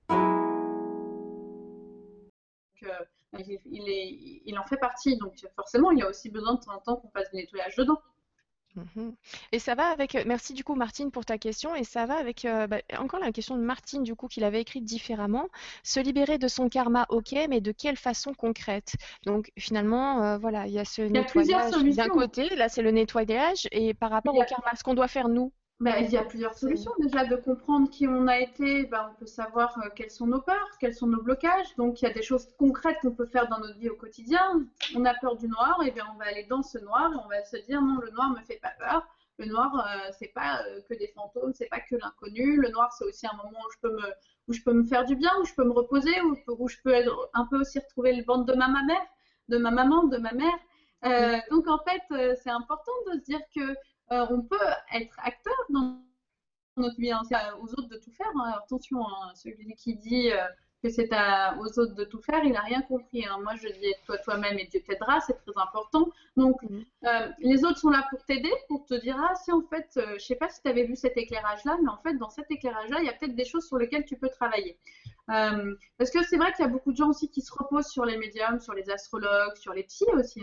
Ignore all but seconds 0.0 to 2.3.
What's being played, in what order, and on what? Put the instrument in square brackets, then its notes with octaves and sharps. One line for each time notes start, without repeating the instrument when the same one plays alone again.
[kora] F#3 G#3 B3 E4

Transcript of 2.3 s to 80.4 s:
euh, il, est, il en fait partie. Donc forcément, il y a aussi besoin de temps en temps qu'on fasse du nettoyage dedans. Mhm. Et ça va avec, merci du coup Martine pour ta question, et ça va avec euh, bah, encore la question de Martine du coup qu'il avait écrite différemment, se libérer de son karma, ok, mais de quelle façon concrète? Donc finalement, euh, voilà, il y a ce nettoyage d'un côté, là c'est le nettoyage, et par rapport au karma, ce qu'on doit faire nous? Ben, il y a plusieurs solutions. Déjà, de comprendre qui on a été, ben, on peut savoir euh, quelles sont nos peurs, quels sont nos blocages. Donc, il y a des choses concrètes qu'on peut faire dans notre vie au quotidien. On a peur du noir, et bien on va aller dans ce noir et on va se dire non, le noir me fait pas peur. Le noir, euh, c'est pas euh, que des fantômes, c'est pas que l'inconnu. Le noir, c'est aussi un moment où je peux me, où je peux me faire du bien, où je peux me reposer, où, où je peux être, un peu aussi retrouver le ventre de ma mère, de ma maman, de ma mère. Euh, donc en fait, c'est important de se dire que euh, on peut être acteur dans notre vie. Hein. C'est aux autres de tout faire. Hein. attention, hein, celui qui dit euh, que c'est aux autres de tout faire, il n'a rien compris. Hein. Moi, je dis toi toi-même et Dieu t'aidera, c'est très important. Donc, mhm. euh, les autres sont là pour t'aider, pour te dire ah si en fait, je euh, je sais pas si tu avais vu cet éclairage-là, mais en fait dans cet éclairage-là, il y a peut-être des choses sur lesquelles tu peux travailler. Euh, parce que c'est vrai qu'il y a beaucoup de gens aussi qui se reposent sur les médiums, sur les astrologues, sur les psys aussi.